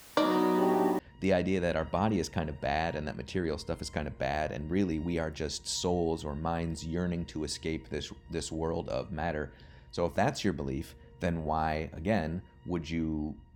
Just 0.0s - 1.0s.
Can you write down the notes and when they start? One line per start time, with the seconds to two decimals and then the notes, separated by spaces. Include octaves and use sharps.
0.17 F#3 B3 D#4 D5
0.57 A2 D4 G4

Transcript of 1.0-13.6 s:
The idea that our body is kind of bad and that material stuff is kind of bad, and really we are just souls or minds yearning to escape this, this world of matter. So, if that's your belief, then why, again, would you